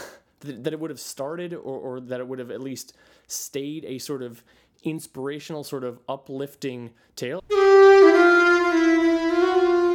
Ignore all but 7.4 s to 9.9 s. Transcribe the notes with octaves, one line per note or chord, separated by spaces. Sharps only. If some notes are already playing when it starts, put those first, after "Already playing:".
G#4
G4
E4
F4
F4
E4
E4
F4
F#4
F4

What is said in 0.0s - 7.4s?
that it would have started or, or that it would have at least stayed a sort of inspirational sort of uplifting tale.